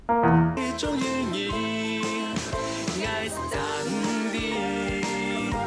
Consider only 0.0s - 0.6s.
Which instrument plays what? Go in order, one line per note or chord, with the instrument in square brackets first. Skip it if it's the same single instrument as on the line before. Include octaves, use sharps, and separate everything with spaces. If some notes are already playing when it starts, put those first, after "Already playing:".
[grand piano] A#3
E2